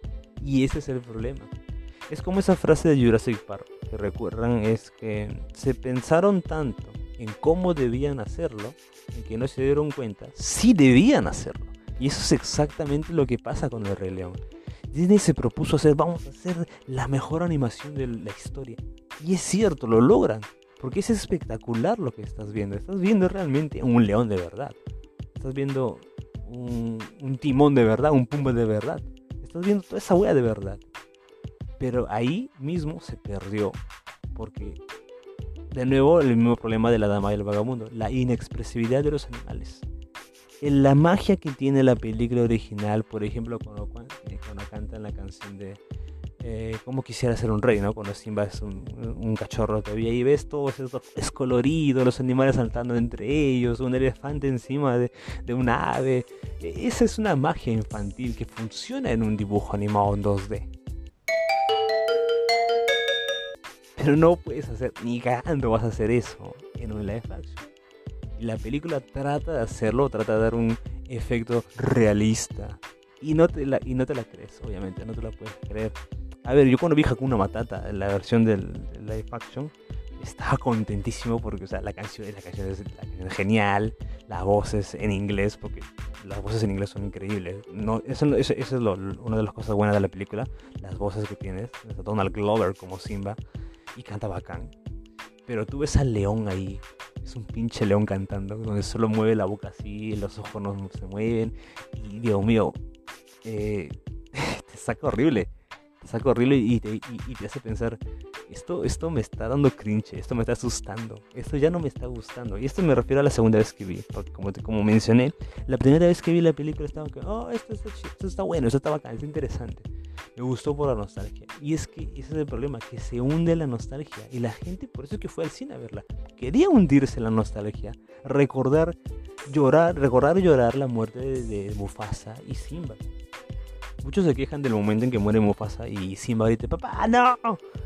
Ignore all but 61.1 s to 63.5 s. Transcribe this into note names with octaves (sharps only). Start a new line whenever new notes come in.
E5 C#7
G5
A4
E5
A#4
A#4
F5
A#4
C#5 C#7
C#5
C#5